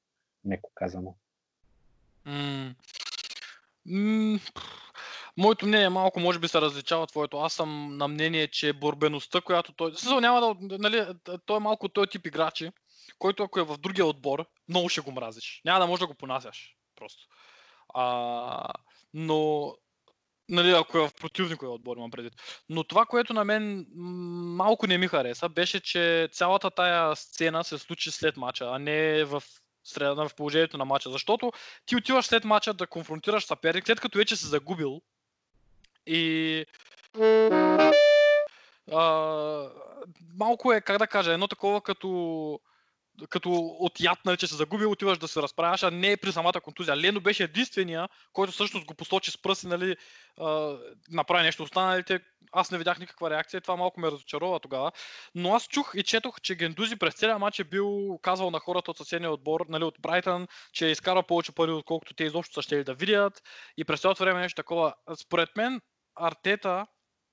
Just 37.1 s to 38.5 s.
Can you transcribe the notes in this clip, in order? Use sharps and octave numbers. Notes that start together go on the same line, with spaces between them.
A3
F#3 D#4
D#4 G4 D#5
D5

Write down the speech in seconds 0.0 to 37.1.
меко казано. Mm. Mm. Моето мнение малко може би се различава твоето. Аз съм на мнение, че борбеността, която той... Също няма да... Нали, той е малко той тип играчи, който ако е в другия отбор, много ще го мразиш. Няма да можеш да го понасяш. Просто. А, но нали, ако е в противниковия отбор, имам предвид. Но това, което на мен малко не ми хареса, беше, че цялата тая сцена се случи след мача, а не в среда, в положението на мача. Защото ти отиваш след мача да конфронтираш съперник, след като вече си загубил и